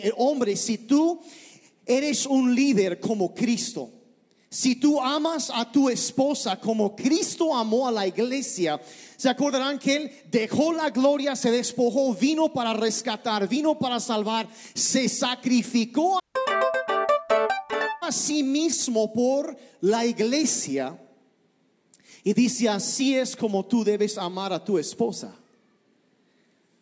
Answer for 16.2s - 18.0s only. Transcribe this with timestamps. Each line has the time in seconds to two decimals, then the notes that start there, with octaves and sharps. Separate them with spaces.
16.35 C5
16.47 A3 D4 G4 D5
16.61 C5
16.74 C5
16.88 A3 D4 G4 D5
17.09 D5
17.30 A3 D4 A4 E5
17.50 G5
17.70 A3 D4 A4
17.81 A5